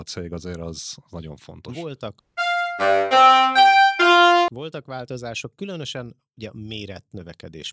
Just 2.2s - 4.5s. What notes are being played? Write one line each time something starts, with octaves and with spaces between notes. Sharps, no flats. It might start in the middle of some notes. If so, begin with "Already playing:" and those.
F5
G2
C4
G5
F4